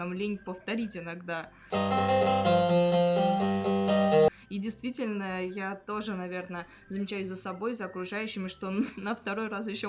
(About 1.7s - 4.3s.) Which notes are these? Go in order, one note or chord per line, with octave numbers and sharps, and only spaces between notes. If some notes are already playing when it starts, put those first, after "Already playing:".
G2 D#4
C4
G2
C4
G2 C4
F3 F4
F3
F3
G3
G2
G2
G3 D#4
D#3